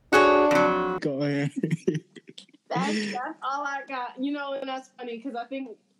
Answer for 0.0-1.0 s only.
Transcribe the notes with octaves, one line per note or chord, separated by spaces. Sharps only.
D4 F#4 G#4 C#5
F2 F#3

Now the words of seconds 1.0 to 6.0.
Go ahead. That's, that's all I got. You know, and that's funny because I think